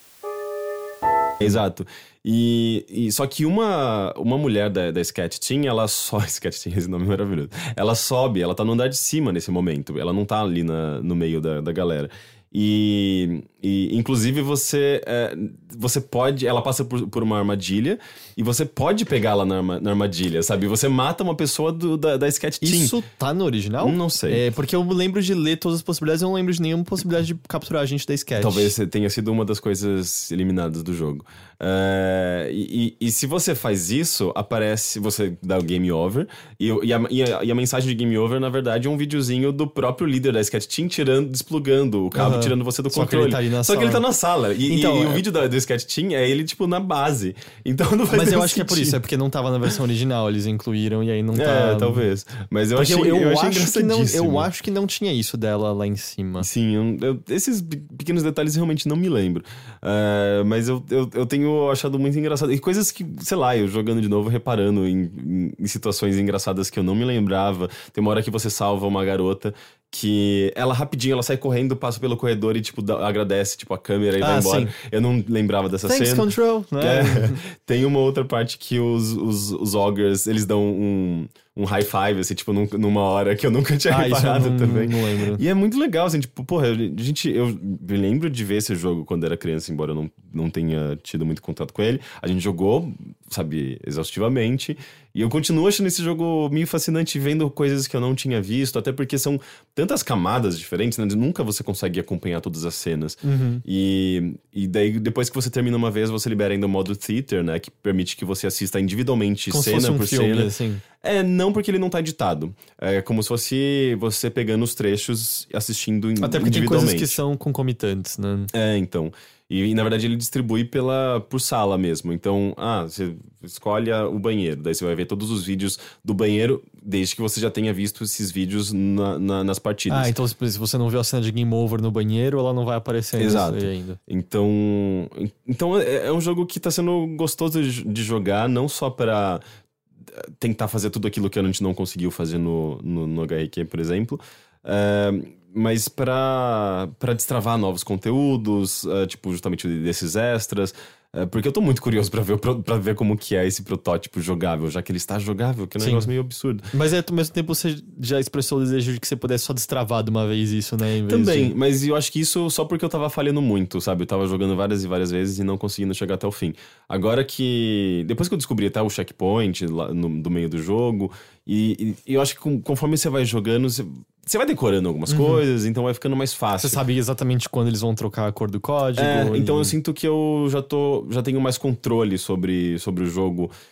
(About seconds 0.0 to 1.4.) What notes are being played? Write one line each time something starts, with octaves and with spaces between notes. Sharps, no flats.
G#4 D5
C#2 E5 A5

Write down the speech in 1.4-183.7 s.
É, exato. E, e só que uma, uma mulher da, da Sketch Team, ela só. Sketch Team, esse nome é maravilhoso. Ela sobe, ela tá no andar de cima nesse momento. Ela não tá ali na, no meio da, da galera. E, e, inclusive você é, você pode ela passa por, por uma armadilha e você pode pegá-la na, na armadilha sabe você mata uma pessoa do, da, da sketch team Isso tá no original? Não sei. É, porque eu lembro de ler todas as possibilidades, eu não lembro de nenhuma possibilidade de capturar a gente da sketch. Talvez tenha sido uma das coisas eliminadas do jogo. É, e, e- se você faz isso, aparece, você dá o game over, e, e a, e a- e a mensagem de game over, na verdade, é um videozinho do próprio líder da Sketch Team tirando, desplugando o cabo, Aham. Tirando você do Só que controle. ele tá ali na Só que ele sala. tá na sala. E, Então, e- e o é- vídeo da, do Sketch Team é ele, tipo, na base. Então não faz Mas eu acho que é por isso, é sentido. porque não tava na versão original, eles incluíram e aí não tá. É, talvez. Mas eu Porque achei, eu, eu, eu achei acho que não, eu acho que não tinha isso dela lá em cima. Sim, eu- esses pe- pequenos detalhes realmente não me lembro. É, mas eu, eu, eu tenho achado muito engraçado. E coisas que, sei lá, eu jogando de novo, reparando em, em- em situações engraçadas que eu não me lembrava. Tem uma hora que você salva uma garota que ela rapidinho, ela sai correndo, passa pelo corredor e, tipo, dá- agradece, tipo, a câmera e Ah, vai embora. sim. Eu não lembrava dessa Thanks, cena. Control, né? É. Tem uma outra parte que os, os, os ogres, eles dão um, um high five, assim, tipo, num- numa hora que eu nunca tinha Ah, reparado não- também. não lembro. E é muito legal, assim, tipo, porra, a gente, eu me lembro de ver esse jogo quando era criança, embora eu não, não tenha tido muito contato com ele. A gente jogou, sabe, exaustivamente. E eu continuo achando esse jogo meio fascinante, vendo coisas que eu não tinha visto, até porque são tantas camadas diferentes, né? Nunca você consegue acompanhar todas as cenas. Uhum. E, e daí, depois que você termina uma vez, você libera ainda o modo theater, né? Que permite que você assista individualmente Como cena um por filme, cena. assim. É, não porque ele não tá editado. É como se fosse você pegando os trechos e assistindo in- Até porque tem coisas que são concomitantes, né? É, então. E, na verdade ele distribui pela, por sala mesmo. Então, ah, você escolhe o banheiro. Daí você vai ver todos os vídeos do banheiro, desde que você já tenha visto esses vídeos na- na- nas partidas. Ah, então se você não viu a cena de Game Over no banheiro, ela não vai aparecer Exato. ainda. Então, então é, é um jogo que tá sendo gostoso de, jogar, não só pra eh, tentar fazer tudo aquilo que a gente não conseguiu fazer no, no, no HRQ, por exemplo, mas pra destravar novos conteúdos, eh, tipo, justamente desses extras. É, porque eu tô muito curioso pra ver, pra ver como que é esse protótipo jogável, já que ele está jogável, que é um Sim. negócio meio absurdo. Mas é, ao mesmo tempo você já expressou o desejo de que você pudesse só destravar de uma vez isso, né? Também, de- mas eu acho que isso só porque eu tava falhando muito, sabe? Eu tava jogando várias e várias vezes e não conseguindo chegar até o fim. Agora que. Depois que eu descobri até o checkpoint lá no, do meio do jogo, e, e eu acho que com- conforme você vai jogando, você, você vai decorando algumas coisas, então vai ficando mais fácil. Você sabe exatamente quando eles vão trocar a cor do código. É, então e- eu sinto que eu já tô. já tenho mais controle sobre, sobre o jogo.